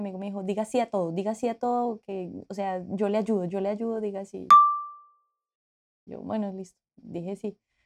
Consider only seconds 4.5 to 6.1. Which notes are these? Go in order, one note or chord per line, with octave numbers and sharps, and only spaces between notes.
D6